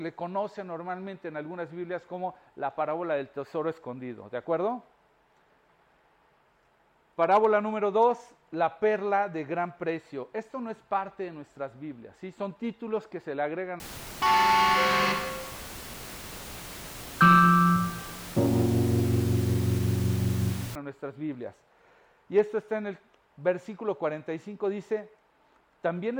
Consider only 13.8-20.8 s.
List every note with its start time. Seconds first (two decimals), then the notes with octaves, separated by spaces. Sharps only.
14.22 G3 F#4 A5
14.76 C5
17.21 F3 D6 E6 G6
18.36 F#2 A#2 F#3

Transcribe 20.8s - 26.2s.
a nuestras Biblias. Y esto está en el versículo 45, dice, también